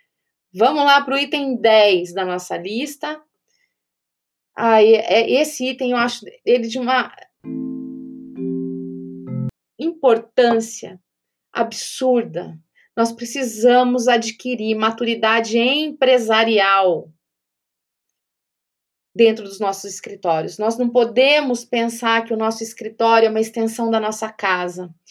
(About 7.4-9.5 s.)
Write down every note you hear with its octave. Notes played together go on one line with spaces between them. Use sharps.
E3 A3 C4 E4 A4
F3 C4 G4
C3 F3 A3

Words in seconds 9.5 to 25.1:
importância absurda. Nós precisamos adquirir maturidade empresarial dentro dos nossos escritórios. Nós não podemos pensar que o nosso escritório é uma extensão da nossa casa.